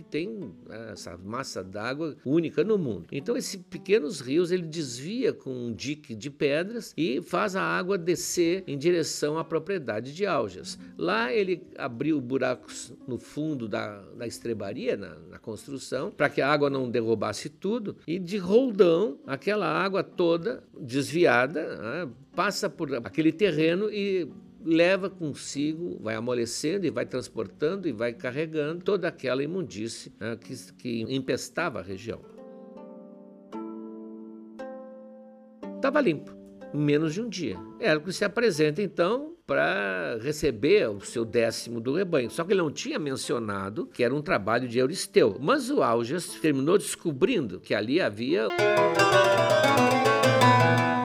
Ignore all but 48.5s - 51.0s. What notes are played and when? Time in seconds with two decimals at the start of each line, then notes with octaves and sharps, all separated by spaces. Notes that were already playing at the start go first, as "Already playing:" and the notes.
Already playing: F4
48.59 G#3
48.77 E3
48.95 G3 G4
49.12 G3 F#4
49.24 F4
49.32 A#2
49.38 E4
49.50 A2 D#4
49.64 A2 C#4
49.77 B3
49.87 A2 C4
50.05 A3 C#4
50.23 A#2 C4
50.41 A#2 B3
50.60 E3
50.78 E3